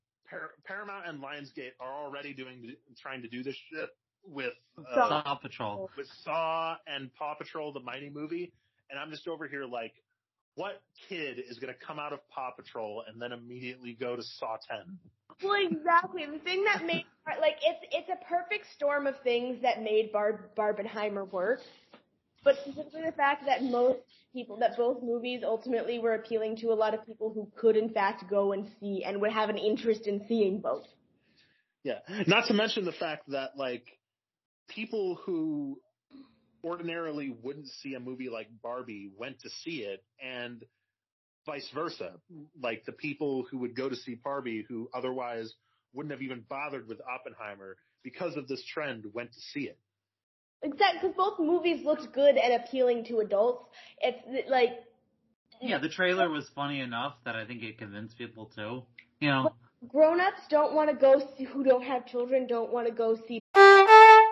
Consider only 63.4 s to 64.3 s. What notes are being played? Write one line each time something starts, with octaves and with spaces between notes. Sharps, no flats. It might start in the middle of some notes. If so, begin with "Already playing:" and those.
G4
A4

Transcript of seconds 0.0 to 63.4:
Par- Paramount and Lionsgate are already doing trying to do this shit with uh, Saw Patrol. with Saw and Paw Patrol, the Mighty movie, and I'm just over here like, what kid is going to come out of Paw Patrol and then immediately go to Saw 10? Well, exactly. The thing that made like it's it's a perfect storm of things that made Barb Barbenheimer work. But specifically the fact that most people, that both movies ultimately were appealing to a lot of people who could in fact go and see and would have an interest in seeing both. Yeah. Not to mention the fact that like people who ordinarily wouldn't see a movie like Barbie went to see it and vice versa. Like the people who would go to see Barbie who otherwise wouldn't have even bothered with Oppenheimer because of this trend went to see it. Exactly, because both movies looked good and appealing to adults. It's like Yeah, the trailer was funny enough that I think it convinced people too. You know, grown-ups don't want to go see who don't have children don't want to go see